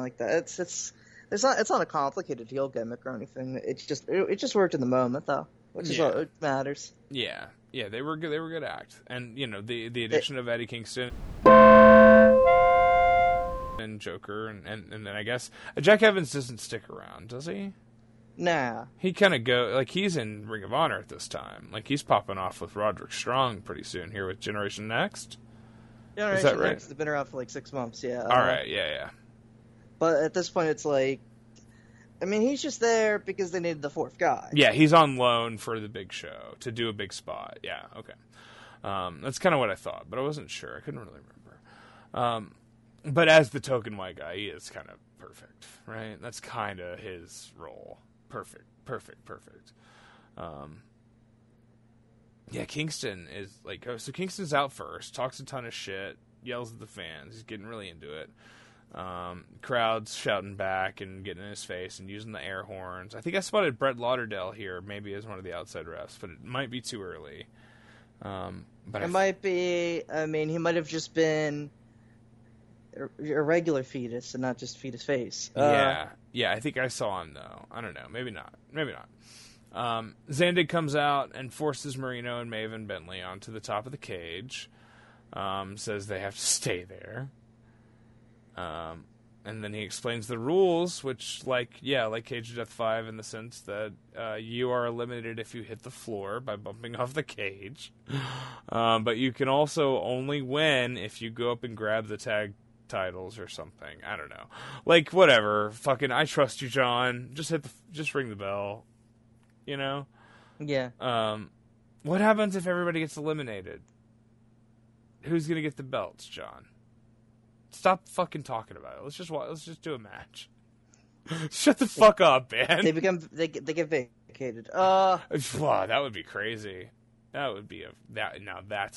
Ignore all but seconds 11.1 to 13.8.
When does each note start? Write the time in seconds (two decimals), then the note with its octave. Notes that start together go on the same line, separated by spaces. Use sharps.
11.46 A3 C5
12.47 F5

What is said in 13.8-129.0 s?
and Joker, and and, and then I guess uh, Jack Evans doesn't stick around, does he? Nah. He kind of go like he's in Ring of Honor at this time. Like he's popping off with Roderick Strong pretty soon here with Generation Next. Generation that right? Next has been around for like six months. Yeah. All right, yeah, yeah. But at this point, it's like, I mean, he's just there because they needed the fourth guy. Yeah, he's on loan for the big show to do a big spot. Yeah, okay. Um, that's kind of what I thought, but I wasn't sure. I couldn't really remember. Um, but as the token white guy, he is kind of perfect, right? That's kind of his role. Perfect, perfect, perfect. Um, yeah, Kingston is like oh, so. Kingston's out first, talks a ton of shit, yells at the fans. He's getting really into it. Um, crowds shouting back and getting in his face and using the air horns. I think I spotted Brett Lauderdale here, maybe as one of the outside refs, but it might be too early. Um, but I It th- might be. I mean, he might have just been a a regular fetus and not just fetus face. Uh, yeah, yeah. I think I saw him though. I don't know. Maybe not. Maybe not. Um, Zandig comes out and forces Mireno and Maven Bentley onto the top of the cage. Um, says they have to stay there. Um, and then he explains the rules, which, like, yeah, like Cage of Death 5 in the sense that uh, you are eliminated if you hit the floor by bumping off the cage. Um, but you can also only win if you go up and grab the tag titles or something. I don't know. Like, whatever. Fucking, I trust you, John. Just hit the, just ring the bell. You know? Yeah. Um, what happens if everybody gets eliminated? Who's gonna get the belts, John? Stop fucking talking about it. Let's just let's just do a match. Shut the fuck up, man. They become. They get. They get vacated. Uh. wow, that would be crazy. That would be a that now that's